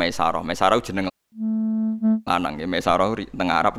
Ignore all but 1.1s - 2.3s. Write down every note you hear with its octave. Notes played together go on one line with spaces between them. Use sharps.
A3
A3